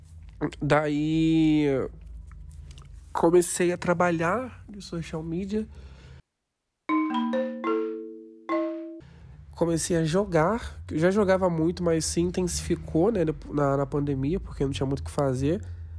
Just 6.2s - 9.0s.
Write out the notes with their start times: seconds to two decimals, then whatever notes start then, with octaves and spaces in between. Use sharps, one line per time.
6.89 D#4
7.10 A#3 B5
7.33 C5
7.64 E4 A4
8.49 E4 D#5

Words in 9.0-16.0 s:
comecei a jogar. Eu já jogava muito, mas se intensificou né, na, na pandemia, porque não tinha muito o que fazer.